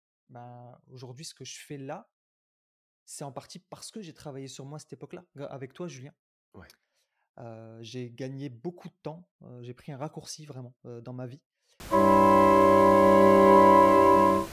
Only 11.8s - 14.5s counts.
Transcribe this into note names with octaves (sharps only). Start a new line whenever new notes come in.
G2 G3 E4 C#5 B5 C6